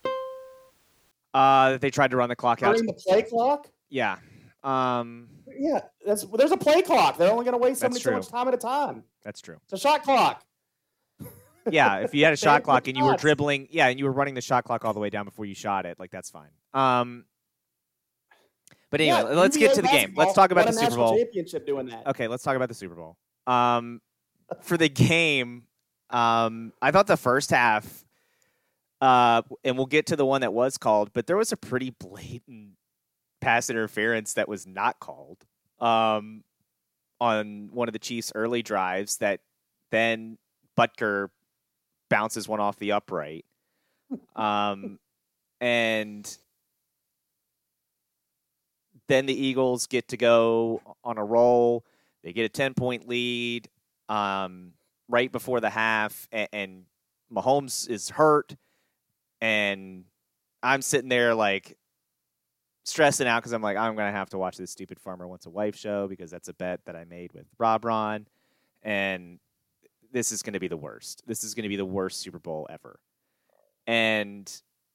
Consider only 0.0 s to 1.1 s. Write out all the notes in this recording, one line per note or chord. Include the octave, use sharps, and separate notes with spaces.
C5